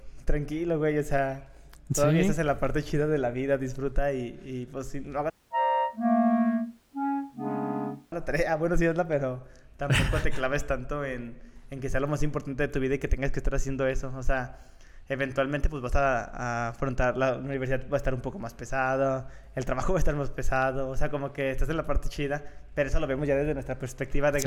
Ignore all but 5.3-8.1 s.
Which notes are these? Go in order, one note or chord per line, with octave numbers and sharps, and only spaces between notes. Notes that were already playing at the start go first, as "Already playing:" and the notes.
C5 D5 E5 A#5
A3 A#3
C#4
C#3 G#3 A3 B3 C#4 D4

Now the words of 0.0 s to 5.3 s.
tranquilo, güey, o sea, todavía Sí. estás en la parte chida de la vida, disfruta y, y pues si no haga